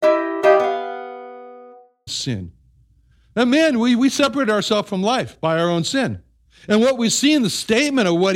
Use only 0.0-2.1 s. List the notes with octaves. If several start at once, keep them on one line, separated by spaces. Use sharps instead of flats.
E4 G4 D#5
G3 E4 G4 D#5 F5 G5
B3 F5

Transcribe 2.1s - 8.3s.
sin. And man, we, we separate ourselves from life by our own sin. And what we see in the statement of what